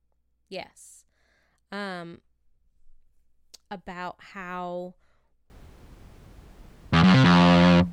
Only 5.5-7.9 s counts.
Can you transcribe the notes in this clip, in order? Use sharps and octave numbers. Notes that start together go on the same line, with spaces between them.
E2
F#2
C3
F2